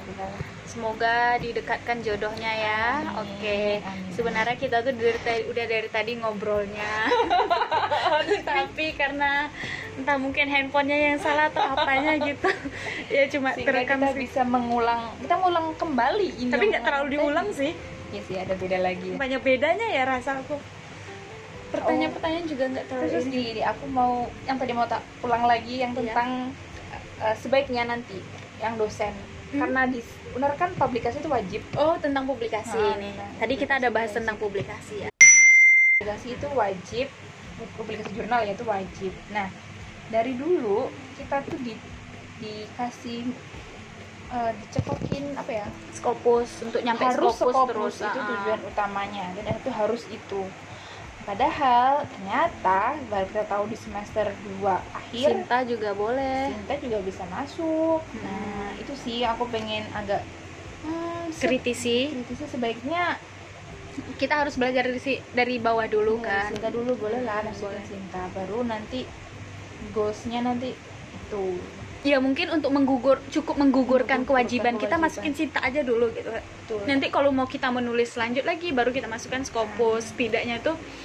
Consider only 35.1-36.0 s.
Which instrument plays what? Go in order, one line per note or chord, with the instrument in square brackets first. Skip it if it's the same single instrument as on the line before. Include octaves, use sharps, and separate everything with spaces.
[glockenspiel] C7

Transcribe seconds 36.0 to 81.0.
Publikasi itu wajib. Publikasi jurnal ya itu wajib. Nah dari dulu kita tuh di dikasih eh, dicekokin apa ya? Scopus untuk nyampe harus Scopus, Scopus, terus. itu ah, ah. tujuan utamanya. Dan itu harus itu padahal ternyata baru kita tahu di semester 2 akhir Cinta juga boleh. Cinta juga bisa masuk. Hmm. nah itu sih aku pengen agak hmm, kritisi. kritisnya sebaiknya kita harus belajar dari si- dari bawah dulu Iya, kan. Cinta dulu boleh lah masukin Boleh. cinta baru nanti goalsnya nanti itu. Ya mungkin untuk menggugur cukup menggugurkan Menggugurkan kewajiban kita masukin cinta aja dulu gitu. Betul. nanti kalau mau kita menulis lanjut lagi baru kita masukkan Scopus setidaknya tuh